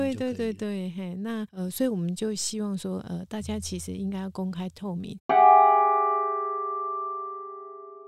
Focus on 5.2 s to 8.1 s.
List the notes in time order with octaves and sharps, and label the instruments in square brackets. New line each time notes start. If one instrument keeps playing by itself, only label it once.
[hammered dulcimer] G4 G#4 E5 F#5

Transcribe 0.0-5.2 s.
对对对对，嘿。那呃，所以我们就希望说，呃，大家其实应该要公开透明。